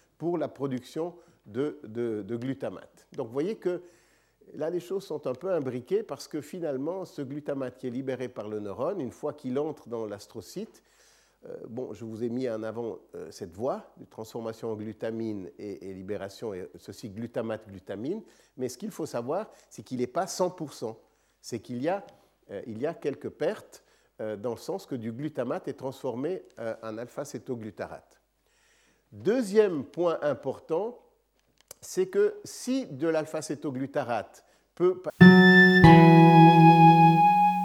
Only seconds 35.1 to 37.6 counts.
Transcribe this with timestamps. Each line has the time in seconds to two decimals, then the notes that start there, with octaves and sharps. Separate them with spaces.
35.21 F#3 A6
35.84 E3 G#5 B5